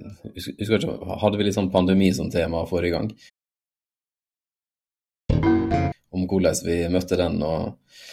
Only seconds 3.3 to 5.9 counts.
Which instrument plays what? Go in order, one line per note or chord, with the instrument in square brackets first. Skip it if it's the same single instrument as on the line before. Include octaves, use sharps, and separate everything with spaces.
[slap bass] D#1 G#2
[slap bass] F#2 [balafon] A#3 E4
[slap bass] F2 C#3 [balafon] F5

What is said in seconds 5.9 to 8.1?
om hvordan vi møtte den og